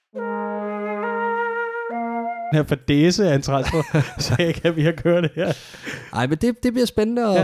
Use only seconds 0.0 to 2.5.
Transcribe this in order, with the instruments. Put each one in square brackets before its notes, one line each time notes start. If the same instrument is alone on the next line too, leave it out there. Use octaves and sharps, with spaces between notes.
[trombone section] G#3 [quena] A#4 C5
[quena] G#4
A#4
[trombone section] A#3 [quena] F5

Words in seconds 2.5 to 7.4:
her fadese af en transfer, så jeg kan vi har kørt det her. Ej, men det, det bliver spændende at ja.